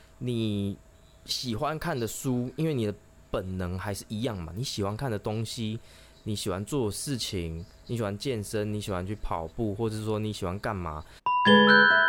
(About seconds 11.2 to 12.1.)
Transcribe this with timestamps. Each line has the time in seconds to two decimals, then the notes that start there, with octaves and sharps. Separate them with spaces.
11.26 B5
11.45 D2 G#3 B4 G#6 A6 G7
11.67 E6 F#6 G6
11.90 E5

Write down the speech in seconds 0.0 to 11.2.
你喜欢看的书，因为你的本能还是一样嘛，你喜欢看的东西，你喜欢做的事情，你喜欢健身，你喜欢去跑步，或者说你喜欢干嘛，